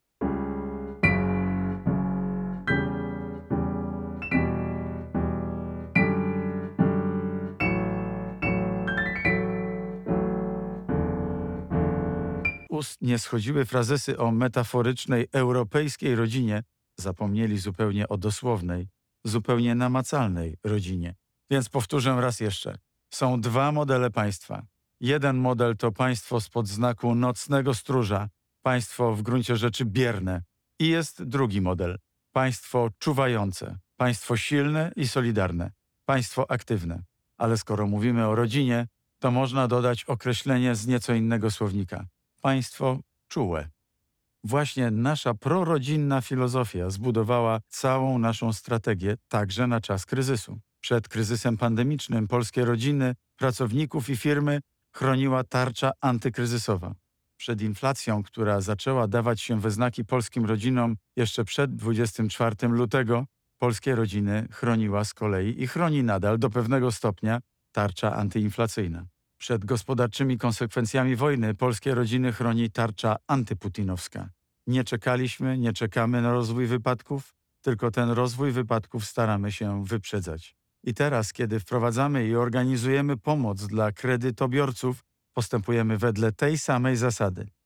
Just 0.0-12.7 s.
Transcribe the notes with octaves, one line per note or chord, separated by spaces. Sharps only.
C#2 C#3 G3
F#1 F#2 C#3 B6 D7
F#1 F#2 C#3
E2 C#3 G3 G6 B6
E2 C#3 G3
E7
E2 B2 G3 B6 D7
E2 B2 G3
F#2 D3 G3 B6 D7
F#2 D3 G3
A1 A2 F#3 C#7 E7
A1 A2 F#3 C#7 E7
G6
A6
B6
C#7
A1 A2 F#3 A3 B6 D7
A1 A2 F#3 A3
F#1 E2 D3
F#1 E2 D3
D7